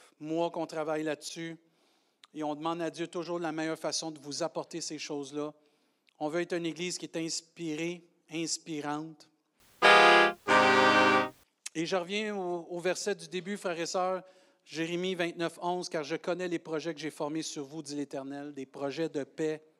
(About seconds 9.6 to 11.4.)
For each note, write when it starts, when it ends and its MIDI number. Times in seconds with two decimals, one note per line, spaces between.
9.83 10.25 53
9.83 10.25 56
9.83 10.25 59
9.83 10.25 65
9.83 10.25 67
9.83 10.25 68
10.48 11.21 44
10.48 11.21 48
10.48 11.21 62
10.48 11.21 63
10.48 11.21 67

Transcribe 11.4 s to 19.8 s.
Et je reviens au, au verset du début, frères et sœurs, Jérémie 29, 11, car je connais les projets que j'ai formés sur vous, dit l'Éternel, des projets de paix